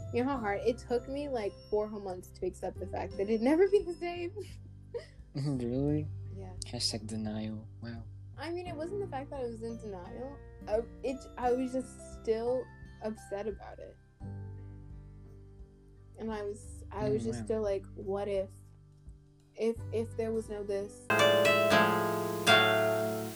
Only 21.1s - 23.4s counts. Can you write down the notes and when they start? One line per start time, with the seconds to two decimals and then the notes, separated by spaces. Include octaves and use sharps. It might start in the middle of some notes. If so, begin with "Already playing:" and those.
Already playing: A2 F3 G#3 C5
21.19 D5
21.45 E5
21.70 A2 F3 G#3
22.47 A2 F#3 A3 F5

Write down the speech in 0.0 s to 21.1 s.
You know how hard it took me like four whole months to accept the fact that it'd never be the same. really? Yeah. Hashtag denial. Wow. I mean, it wasn't the fact that I was in denial. I, it, I was just still upset about it, and I was, I was Mm, just wow. still like, what if, if, if there was no this,